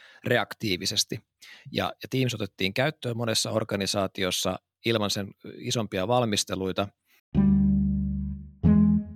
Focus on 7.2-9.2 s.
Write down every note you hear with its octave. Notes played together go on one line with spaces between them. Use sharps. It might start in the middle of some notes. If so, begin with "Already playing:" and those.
D2 G3
E2 E3 G3 G#3